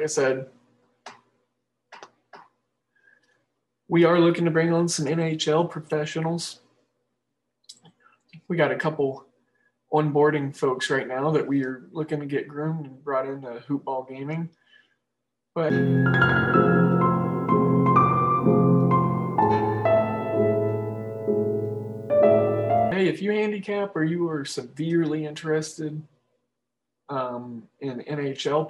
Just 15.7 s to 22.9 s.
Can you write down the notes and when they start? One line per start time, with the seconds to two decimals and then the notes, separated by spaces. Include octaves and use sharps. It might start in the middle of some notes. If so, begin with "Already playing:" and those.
Already playing: C3 F3 G#3 G#6
16.06 F6
16.14 G#6
16.22 F6
16.29 G#6
16.36 F6
16.54 C3 F3 G#3 E6
17.01 C6
17.48 C3 F3 G#3 C6
17.86 C6
17.96 D6
18.43 C3 F3 G#3
18.91 C6
19.38 A2 G#3 A5
19.85 E5
20.32 A2 G#3
21.27 A2 G#3
22.10 D5
22.22 A2 G#3 E5
22.70 F5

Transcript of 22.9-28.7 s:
hey, if you handicap or you are severely interested um, in NHL